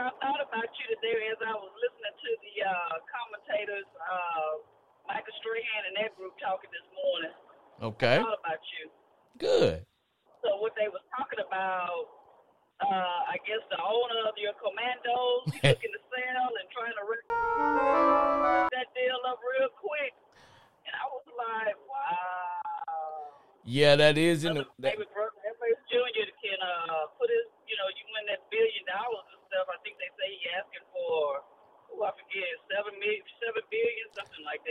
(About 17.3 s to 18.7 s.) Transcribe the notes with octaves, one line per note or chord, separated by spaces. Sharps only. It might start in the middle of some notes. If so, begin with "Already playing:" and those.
Already playing: A#4
A4
D4
C#4 C5
C#5
E4 D5
C#4
E4
E4 F#5
C#5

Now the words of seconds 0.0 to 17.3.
I thought about you today as I was listening to the uh, commentators, uh, Michael Strahan and that group talking this morning. Okay, thought about you. good. So what they was talking about, uh, I guess the owner of your commandos looking to sell and trying to wreck